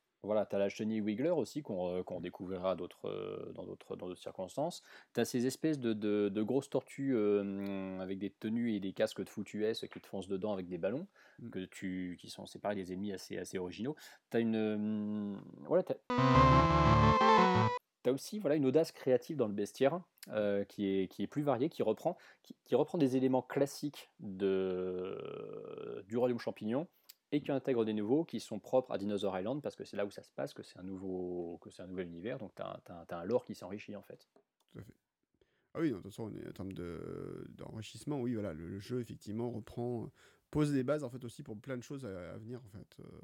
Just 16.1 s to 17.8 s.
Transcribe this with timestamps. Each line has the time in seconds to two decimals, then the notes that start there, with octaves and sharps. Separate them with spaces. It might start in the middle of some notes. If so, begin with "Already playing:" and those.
Already playing: B3
16.18 C3
16.35 D2 C5
16.51 E3
16.70 D2
16.86 A2
17.03 A3
17.21 A3 G4
17.29 A4
17.37 F#3 B4
17.55 A2